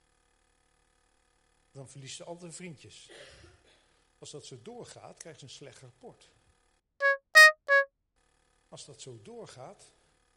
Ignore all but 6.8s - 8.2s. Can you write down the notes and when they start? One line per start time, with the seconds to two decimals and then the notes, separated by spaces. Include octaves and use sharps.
7.02 C#5
7.36 D#5
7.69 C#5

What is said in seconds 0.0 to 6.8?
dan verliest ze altijd vriendjes. Als dat zo doorgaat, krijgt ze een slecht rapport.